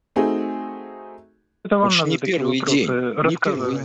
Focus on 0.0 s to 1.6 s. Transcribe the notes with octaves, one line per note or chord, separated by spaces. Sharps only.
A3 C4 D#4 F#4 G#4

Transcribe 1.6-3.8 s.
это вам Уж надо не первый день, не первый